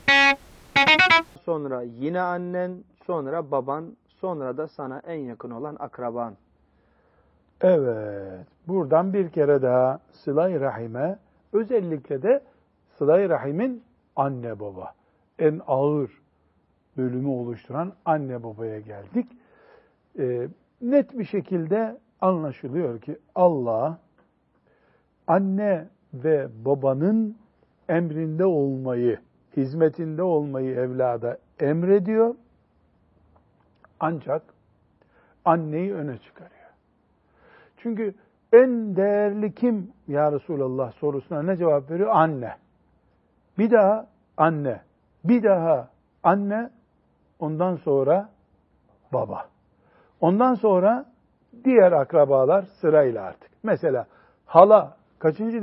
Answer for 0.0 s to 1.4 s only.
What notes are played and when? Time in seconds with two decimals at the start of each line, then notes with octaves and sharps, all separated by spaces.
0.08 C#4
0.76 C#4
0.88 D#4
0.99 F#4
1.11 E4